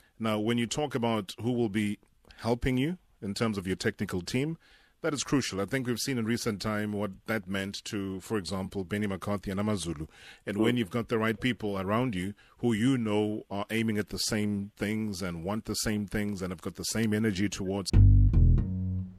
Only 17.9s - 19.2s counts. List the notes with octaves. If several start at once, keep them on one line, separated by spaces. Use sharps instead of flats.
G1
E1
F#2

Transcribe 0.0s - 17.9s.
Now, when you talk about who will be helping you in terms of your technical team, that is crucial. I think we've seen in recent time what that meant to, for example, Benny McCarthy and Amazulu. And when you've got the right people around you who you know are aiming at the same things and want the same things and have got the same energy towards